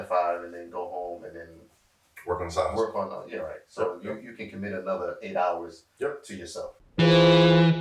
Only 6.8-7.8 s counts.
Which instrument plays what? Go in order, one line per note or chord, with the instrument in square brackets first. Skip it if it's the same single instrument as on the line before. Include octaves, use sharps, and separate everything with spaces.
[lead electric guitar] E3 [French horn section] F4 G#4 C5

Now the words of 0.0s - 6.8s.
to five and then go home and then Work on the side. work on uh, yeah right. So Yep, you, you can commit another eight hours Yep. to yourself,